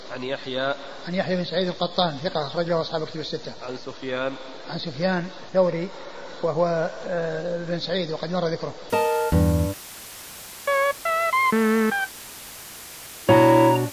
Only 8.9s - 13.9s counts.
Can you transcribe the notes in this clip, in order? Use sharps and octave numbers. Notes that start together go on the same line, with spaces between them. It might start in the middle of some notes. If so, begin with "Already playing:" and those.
A#4 D#5 A5
E2 G2
C#5
E5
C6
A3
G5
B2 D4 E4 F#4 C#5 A#5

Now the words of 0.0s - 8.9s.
عن يحيى عن يحيى بن سعيد القطان ثقة أخرج له أصحاب الكتب الستة. عن سفيان عن سفيان ثوري وهو آه، بن سعيد وقد مر ذكره.